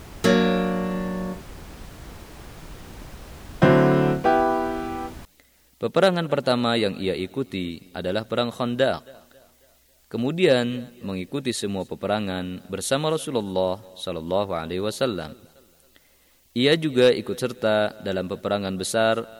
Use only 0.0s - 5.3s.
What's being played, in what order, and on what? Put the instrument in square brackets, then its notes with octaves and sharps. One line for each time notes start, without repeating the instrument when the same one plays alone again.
[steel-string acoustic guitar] F#3 A#3 D4
[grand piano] D3 F#3 A3 C4 E4
B3 E4 G4